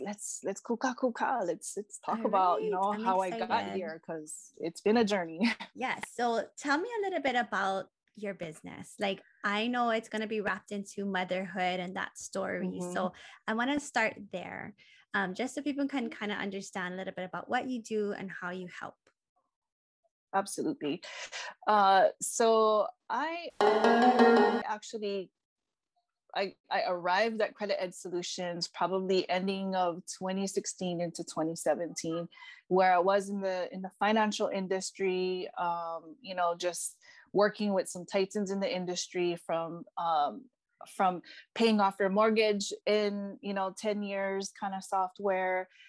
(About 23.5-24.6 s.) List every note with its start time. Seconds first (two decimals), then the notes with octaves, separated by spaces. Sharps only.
23.61 G#3
23.67 A3
23.84 A#3
24.02 B3
24.19 A#3
24.37 G#3